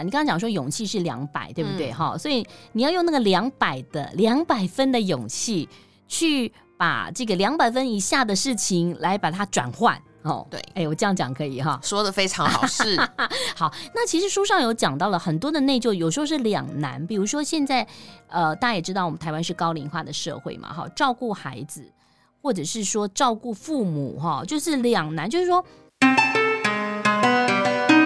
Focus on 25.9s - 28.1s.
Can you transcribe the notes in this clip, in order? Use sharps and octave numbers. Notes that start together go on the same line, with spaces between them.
C4
A5
A4
G#3
G#3
B3
G3
B3
D#4